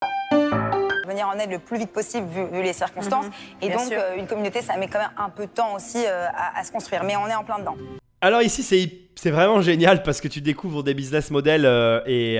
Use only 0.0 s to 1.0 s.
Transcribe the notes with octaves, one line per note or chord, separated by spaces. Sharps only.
G5
D4
A1
G4
G6